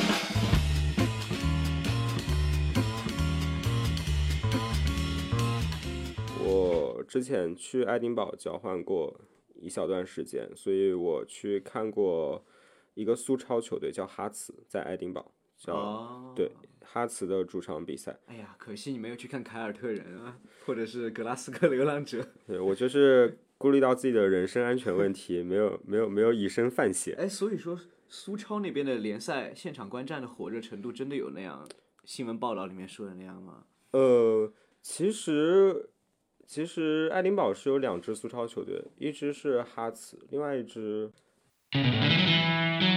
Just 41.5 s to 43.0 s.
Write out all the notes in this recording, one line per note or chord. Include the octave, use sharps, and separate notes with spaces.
C#3
B2
A2
D3
E3
F#3
E3
F#3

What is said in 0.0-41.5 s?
之前去爱丁堡交换过一小段时间，所以我去看过一个苏超球队叫哈茨，在爱丁堡叫、哦，对哈茨的主场比赛。哎呀，可惜你没有去看凯尔特人啊，或者是格拉斯哥流浪者。对我就是顾虑到自己的人身安全问题，没有 没有没有以身犯险。哎，所以说苏超那边的联赛现场观战的火热程度，真的有那样新闻报道里面说的那样吗？呃，其实其实爱丁堡是有两支苏超球队，一支是哈茨，另外一支